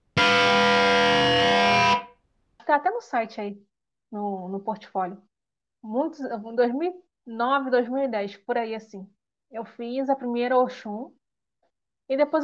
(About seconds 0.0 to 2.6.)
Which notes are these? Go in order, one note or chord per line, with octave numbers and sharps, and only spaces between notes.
B4 F5